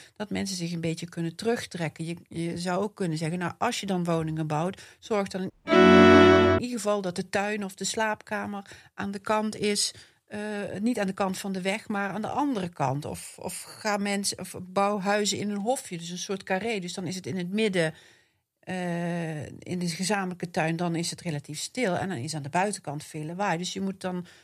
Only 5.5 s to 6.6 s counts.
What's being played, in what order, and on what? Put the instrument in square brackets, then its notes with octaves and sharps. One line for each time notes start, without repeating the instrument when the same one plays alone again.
[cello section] F#2 A#3 D4 [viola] E4 F#4